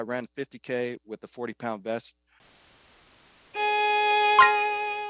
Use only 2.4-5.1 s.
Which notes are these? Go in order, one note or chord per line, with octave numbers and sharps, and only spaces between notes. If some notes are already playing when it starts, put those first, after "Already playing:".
G#4 D#7
C6 F6 A#6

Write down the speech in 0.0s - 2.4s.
I ran 50k with the 40 pound vest.